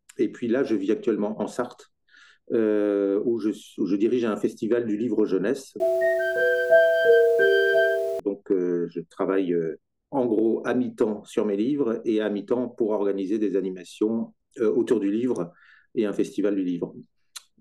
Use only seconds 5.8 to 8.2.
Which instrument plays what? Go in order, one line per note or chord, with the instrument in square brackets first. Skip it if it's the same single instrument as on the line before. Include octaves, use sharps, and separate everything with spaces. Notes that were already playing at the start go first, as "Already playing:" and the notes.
Already playing: [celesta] F#4 E5
[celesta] E5 [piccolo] A#6
[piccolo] G6
[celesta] B4 [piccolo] G6
[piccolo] G6
[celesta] E5 [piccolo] G6
[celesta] A#4
[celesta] G4 [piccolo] G6
[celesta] E5